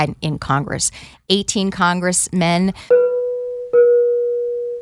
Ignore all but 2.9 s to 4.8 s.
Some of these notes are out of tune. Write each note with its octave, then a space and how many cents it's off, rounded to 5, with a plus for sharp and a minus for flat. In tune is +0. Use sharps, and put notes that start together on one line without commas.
B4 -5
B4 -45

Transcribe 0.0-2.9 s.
in Congress. 18 congressmen,